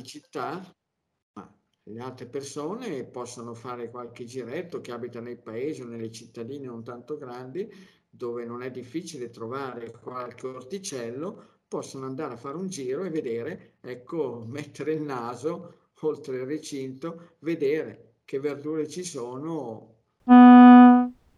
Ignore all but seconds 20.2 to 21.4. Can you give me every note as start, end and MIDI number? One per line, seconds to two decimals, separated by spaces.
20.29 21.05 59